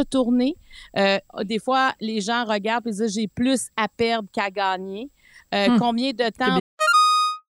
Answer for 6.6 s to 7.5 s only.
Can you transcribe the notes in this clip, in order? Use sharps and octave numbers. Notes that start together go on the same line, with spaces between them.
D#5
F6
D#6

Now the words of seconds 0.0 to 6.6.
tourner. Euh, des fois, les gens regardent et disent, j'ai plus à perdre qu'à gagner. Euh, hum. combien de temps